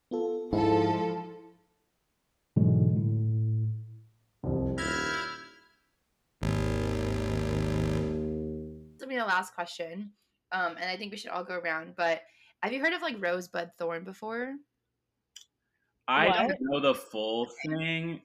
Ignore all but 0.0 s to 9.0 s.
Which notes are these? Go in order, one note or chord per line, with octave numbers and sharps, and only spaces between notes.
B3 F4 A4
G#2 F3 E4 A4
G#2 B2 D3 E3 F#3 G#3
A2
C2 F2 G3
D#1 E4 F6 G6 G#6 A#6
G#1 D#2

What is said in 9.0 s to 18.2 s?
will be the last question, um, and I think we should all go around. But have you heard of like rosebud thorn before? I What? don't know the full thing.